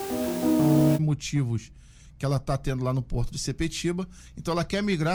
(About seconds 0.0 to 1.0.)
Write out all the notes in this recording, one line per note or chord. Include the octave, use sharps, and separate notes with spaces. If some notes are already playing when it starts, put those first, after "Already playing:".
Already playing: G4
B3 D#4
F3
B3 D#4
D3
B3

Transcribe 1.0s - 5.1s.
motivos que ela está tendo lá no porto de Sepetiba. Então ela quer migrar